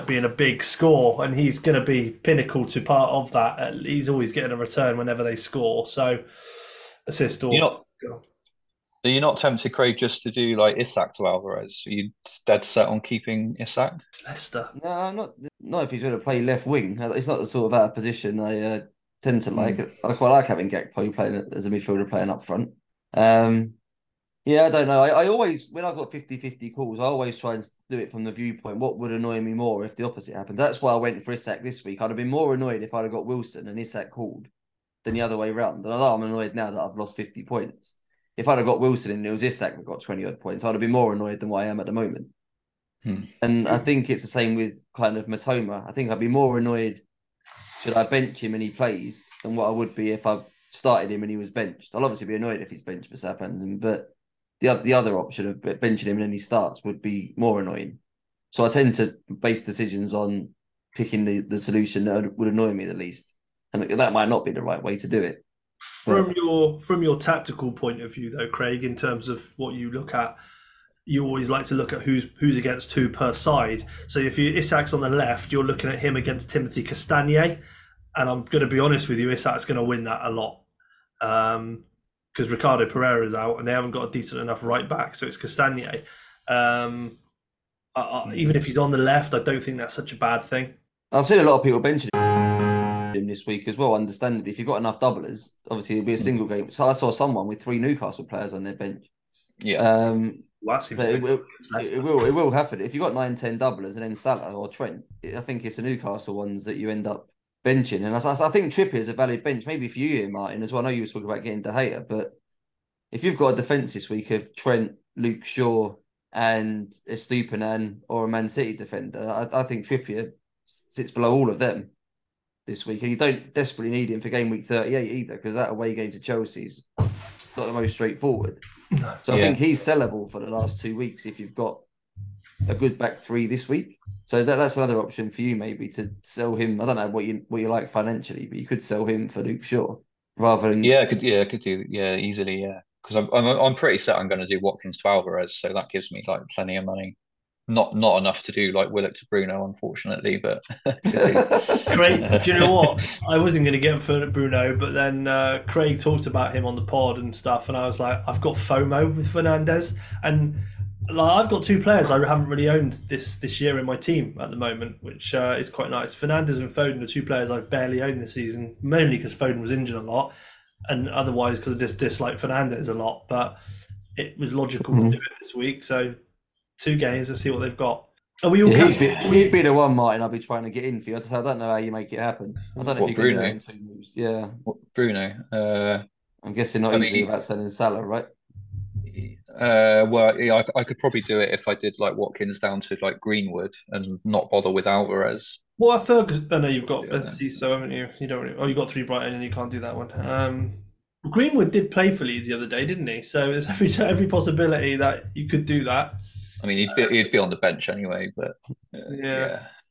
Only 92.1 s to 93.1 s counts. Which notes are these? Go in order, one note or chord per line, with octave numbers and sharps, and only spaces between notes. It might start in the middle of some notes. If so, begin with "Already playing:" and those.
G#2 G#4
G#2
G#2 G#4
G#2